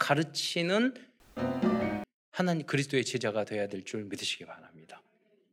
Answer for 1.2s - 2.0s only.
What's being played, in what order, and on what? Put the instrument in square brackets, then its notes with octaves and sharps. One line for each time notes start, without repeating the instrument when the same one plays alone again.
[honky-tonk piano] C3 B3 C4
B1 D5
G#2 D#4 C#7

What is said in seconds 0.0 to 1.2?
가르치는